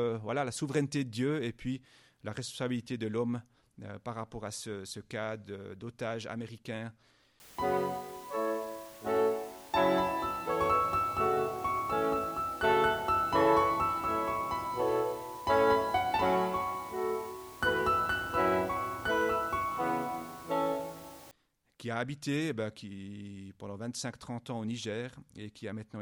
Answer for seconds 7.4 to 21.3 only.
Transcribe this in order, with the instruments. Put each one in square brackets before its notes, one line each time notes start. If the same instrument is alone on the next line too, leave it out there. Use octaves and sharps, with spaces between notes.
[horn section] F#2 C#3 F#3 B3 [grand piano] B5
[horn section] A3 E4 A4 C#5
A2 A3 C#4 F#4 A4
[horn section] C#3 F#3 C#4 E4 [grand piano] A5
[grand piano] B5
E6
[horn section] E3 B3 A4 C#5
[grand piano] C#6
E6
E6
[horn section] C#3 A3 F#4 [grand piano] E6
[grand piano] C#6
[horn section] E3 A3 C#4 [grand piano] E6
[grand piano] E6
E6
[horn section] C#3 A3 F#4 A4 [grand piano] F#6
[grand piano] F#6
E6
[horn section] C#3 E3 C#4 A4 C#5 [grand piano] B5
[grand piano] C#6
E6
[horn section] A3 E4 C#5 [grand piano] E6
[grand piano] C#6
B5
[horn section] B2 B3 E4 A4 C#5
[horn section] A2 A3 C#4 [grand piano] B5
[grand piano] B5
F#5
A5
[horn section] A2 F#3 A3 C#4 [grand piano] B5
[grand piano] C#6
[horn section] A3 F#4 A4
[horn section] E3 A3 F#4 B4 [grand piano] F#6
[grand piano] E6
F#6
[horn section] F#2 F#3 C#4 E4 B4 [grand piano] E6
[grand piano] C#6
[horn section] A3 E4 B4 [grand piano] F#6
[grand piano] E6
C#6
[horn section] C#3 E3 B3
E3 C#4 A4